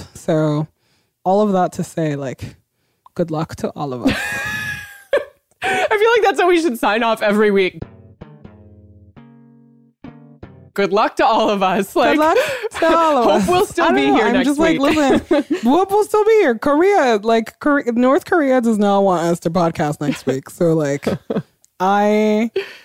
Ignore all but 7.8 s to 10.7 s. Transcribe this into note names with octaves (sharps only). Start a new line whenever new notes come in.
F#2 A2 C3
D3 D#3 G#3 A3
F2 G#2
C#3 A#3
D3 A#3 B3 C#4
F#2 C3 D#3 G3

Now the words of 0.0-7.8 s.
So, all of that to say, like, good luck to all of us. I feel like that's how we should sign off every week.